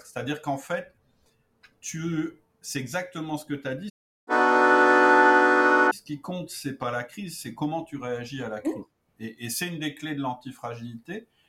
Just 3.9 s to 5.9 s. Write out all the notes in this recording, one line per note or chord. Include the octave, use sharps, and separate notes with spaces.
B3 D4 D#4 F#4 A4 B4